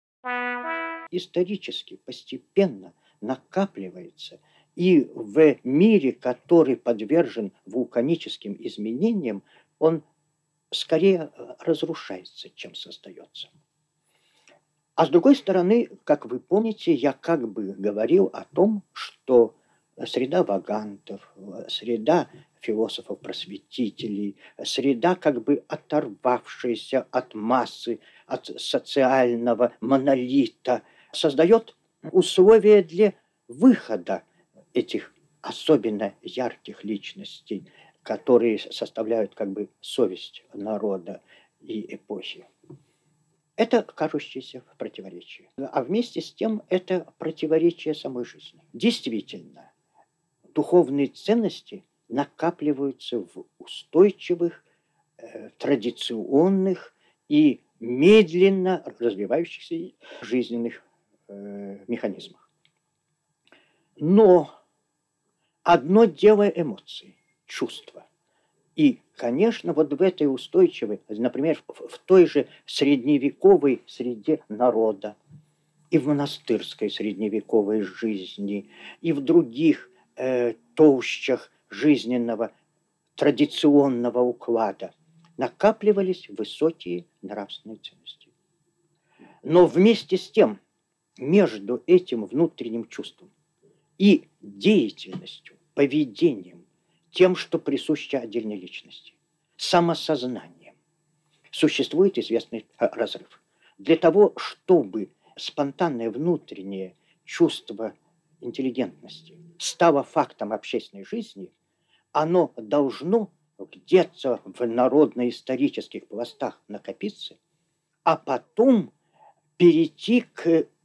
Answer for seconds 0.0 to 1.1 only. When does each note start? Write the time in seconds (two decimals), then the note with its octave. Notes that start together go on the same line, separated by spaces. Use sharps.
0.25 B3
0.63 E4